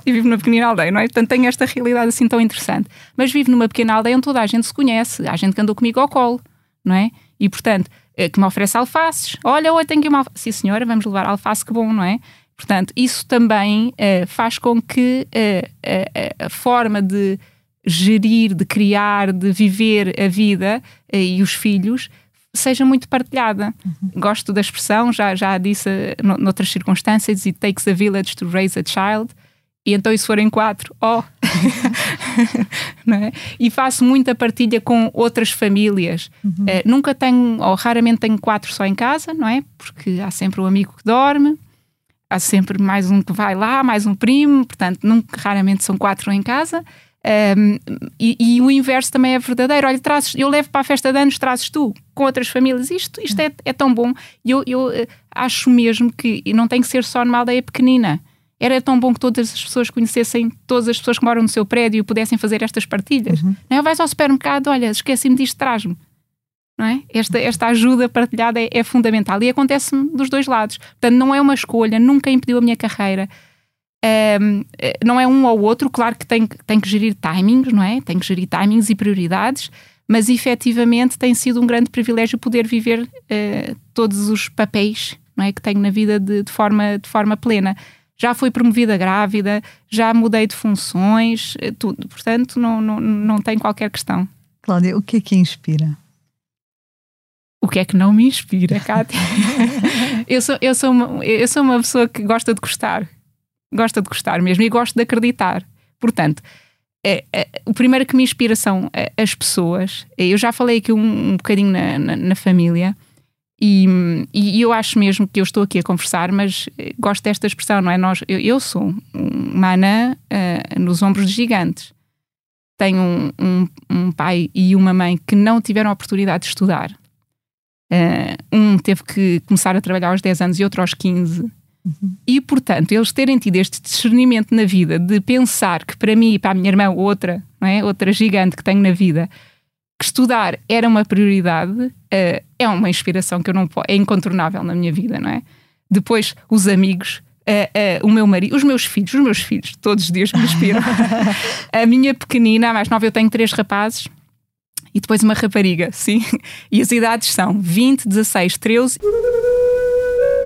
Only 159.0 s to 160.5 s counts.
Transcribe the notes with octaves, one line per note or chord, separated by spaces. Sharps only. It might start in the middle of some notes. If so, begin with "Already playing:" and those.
G#4
A#4
B4
A#4
B4
C#5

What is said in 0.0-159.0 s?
e vivo numa pequenina aldeia, não é? Portanto, tenho esta realidade assim tão interessante. Mas vivo numa pequena aldeia onde toda a gente se conhece, há gente que andou comigo ao colo, não é? E, portanto, uh, que me oferece alfaces. Olha, hoje tenho que uma alface. Sim, senhora, vamos levar alface, que bom, não é? Portanto, isso também uh, faz com que a forma de gerir, de criar, de viver a vida e os filhos seja muito partilhada. Uhum. Gosto da expressão, já, já disse no, noutras circunstâncias, it takes a village to raise a child. E então, e se forem quatro? Oh! é? E faço muita partilha com outras famílias. Uhum. Uh, nunca tenho, ou raramente tenho quatro só em casa, não é? Porque há sempre um amigo que dorme, há sempre mais um que vai lá, mais um primo, portanto, nunca, raramente são quatro em casa. Um, e, e, o inverso também é verdadeiro. Olha, trazes, eu levo para a festa de anos, trazes tu com outras famílias. Isto, isto é, é tão bom. E eu, eu uh, acho mesmo que não tem que ser só numa aldeia pequenina. Era tão bom que todas as pessoas conhecessem todas as pessoas que moram no seu prédio e pudessem fazer estas partilhas. Uhum. Não é? Vais ao supermercado, olha, esqueci-me disto, traz-me. Não é? esta, esta ajuda partilhada é, é fundamental e acontece-me dos dois lados. Portanto, não é uma escolha, nunca impediu a minha carreira. Um, não é um ou outro, claro que tem, tem que gerir timings, não é? Tem que gerir timings e prioridades, mas efetivamente tem sido um grande privilégio poder viver uh, todos os papéis não é? que tenho na vida de, de, forma, de forma plena. Já fui promovida grávida, já mudei de funções, eh, tudo. Portanto, não, não, não tem qualquer questão. Cláudia, o que é que inspira? O que é que não me inspira, Cátia? eu, sou, eu, sou uma, eu sou uma pessoa que gosta de gostar, gosta de gostar mesmo e gosto de acreditar. Portanto, é, é, o primeiro que me inspira são é, as pessoas. Eu já falei aqui um, um bocadinho na, na, na família. E, e, eu acho mesmo que eu estou aqui a conversar, mas eh, gosto desta expressão, não é? Nós, eu, eu sou uma anã uh, nos ombros de gigantes. Tenho um, um, um, pai e uma mãe que não tiveram a oportunidade de estudar. Uh, um teve que começar a trabalhar aos 10 anos e outro aos 15. E, portanto, eles terem tido este discernimento na vida de pensar que para mim e para a minha irmã, outra, não é? outra gigante que tenho na vida, que estudar era uma prioridade, uh, é uma inspiração que eu não é incontornável na minha vida, não é? Depois, os amigos, Uh, uh, o meu marido, os meus filhos, os meus filhos, todos os dias me inspiram. a minha pequenina, a mais nova, eu tenho três rapazes e depois uma rapariga, sim. E as idades são 20, 16, 13